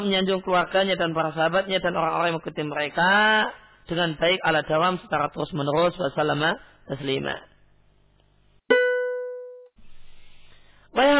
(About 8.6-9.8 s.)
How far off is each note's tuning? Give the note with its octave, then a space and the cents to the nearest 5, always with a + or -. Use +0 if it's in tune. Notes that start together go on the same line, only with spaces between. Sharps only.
B4 +10